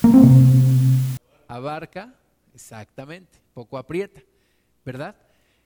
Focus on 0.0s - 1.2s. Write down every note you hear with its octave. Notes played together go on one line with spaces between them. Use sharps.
A#3
C4
C3